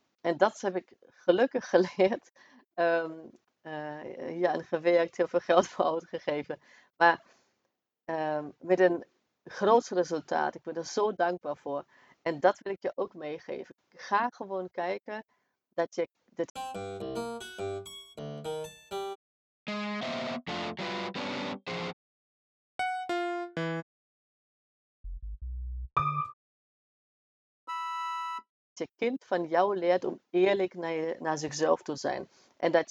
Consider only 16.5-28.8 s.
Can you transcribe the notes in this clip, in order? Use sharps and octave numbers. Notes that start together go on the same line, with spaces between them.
C4
G2
C2
A#3
F#4
G2
C#6
D2
D#3
A5
G3
G#3
A#3 B3 C5 D#5 E5
F2 A3 D4 F4
F#3 G3 F4 B4
G3 B3 C#4 D4
E2 F3 G#4 C5
F#5
F4
E3
F1
G#1
B1
D3 D6 D#6
B5 E6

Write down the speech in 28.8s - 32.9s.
je kind van jou leert om eerlijk naar, naar zichzelf te zijn. En dat